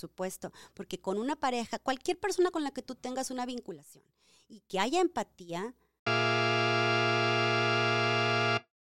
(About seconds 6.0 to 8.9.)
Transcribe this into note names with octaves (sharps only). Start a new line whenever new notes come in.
A#2 F4 G#4 E5 F5 D6